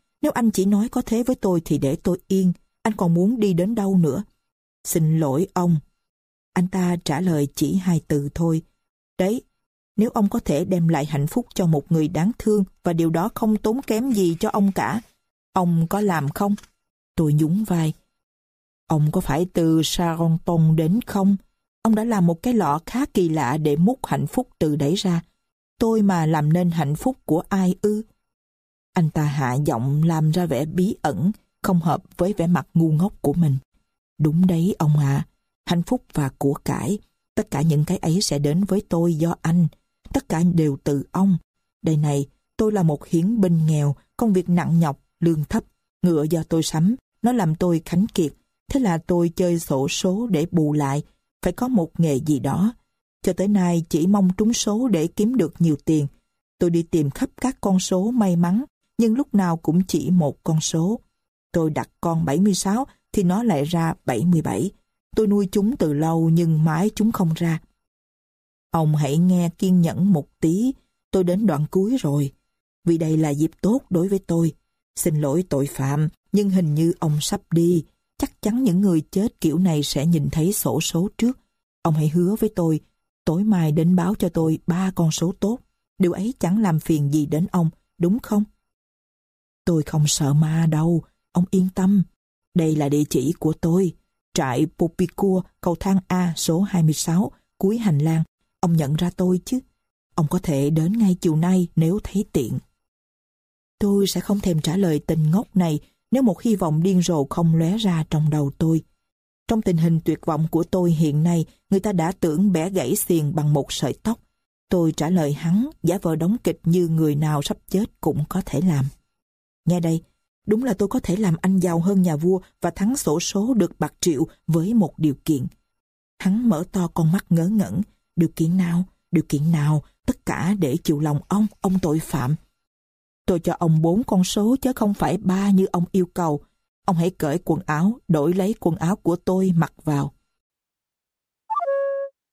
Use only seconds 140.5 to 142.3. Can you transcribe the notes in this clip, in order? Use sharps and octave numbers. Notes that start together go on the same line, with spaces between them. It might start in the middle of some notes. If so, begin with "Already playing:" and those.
A5
D6
F5
C#5